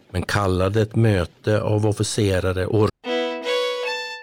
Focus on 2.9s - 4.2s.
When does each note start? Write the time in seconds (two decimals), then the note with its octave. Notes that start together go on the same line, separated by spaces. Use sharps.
3.04 B3 E4
3.43 B4 C#5
3.85 A5